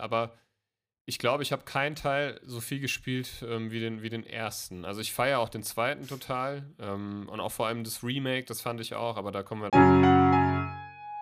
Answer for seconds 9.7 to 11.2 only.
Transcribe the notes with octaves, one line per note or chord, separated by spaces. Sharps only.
F#2 C#3 F#3 C#4 G#5
F#5
G#5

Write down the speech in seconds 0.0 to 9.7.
Aber ich glaube, ich habe keinen Teil so viel gespielt ähm, wie, den, wie den ersten. Also ich feiere auch den zweiten total. Ähm, und auch vor allem das Remake, das fand ich auch, aber da kommen wir